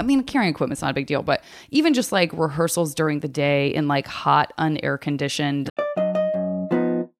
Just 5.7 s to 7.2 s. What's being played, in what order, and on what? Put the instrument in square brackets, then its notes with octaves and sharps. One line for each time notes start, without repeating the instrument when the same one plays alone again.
[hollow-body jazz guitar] D5
F#3 D4 D#5
D#5
F#2
F3 B3 D#4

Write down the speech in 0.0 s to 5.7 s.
I mean, carrying equipment's not a big deal, but even just like rehearsals during the day in like hot, unair conditioned.